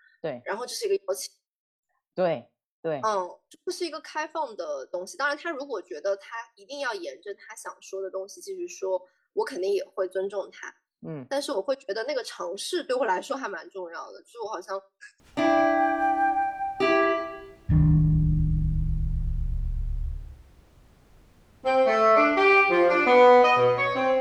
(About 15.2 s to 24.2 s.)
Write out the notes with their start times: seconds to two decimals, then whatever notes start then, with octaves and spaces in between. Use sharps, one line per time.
15.37 D4 E4 G5
16.80 E4 G4
17.69 D1 C2 D#3 D4
21.64 C4
21.86 A3
22.16 D4
22.36 G4
22.70 F3
22.88 D4
23.07 B3
23.43 D#5
23.56 B2
23.76 C#5
23.94 C4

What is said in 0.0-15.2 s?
对，然后这是一个邀请。对对，嗯，这是一个开放的东西。当然，他如果觉得他一定要沿着他想说的东西继续说，我肯定也会尊重他。嗯，但是我会觉得那个尝试对我来说还蛮重要的，就是我好像